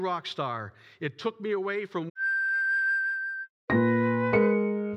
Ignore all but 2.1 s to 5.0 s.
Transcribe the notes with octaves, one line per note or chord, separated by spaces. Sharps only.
G6
A#2 B4 A#6
G#3 A#4 C#7